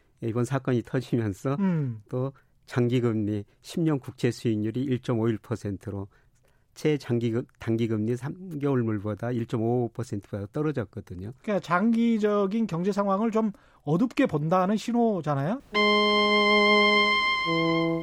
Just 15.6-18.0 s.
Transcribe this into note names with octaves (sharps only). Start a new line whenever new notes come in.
G#3 C6
E3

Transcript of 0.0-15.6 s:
이번 사건이 터지면서 음. 또 장기 금리 10년 국채 수익률이 1.51%로 최장기 금- 단기 금리 3개월물보다 1.55%보다 떨어졌거든요. 그러니까 장기적인 경제 상황을 좀 어둡게 본다는 신호잖아요.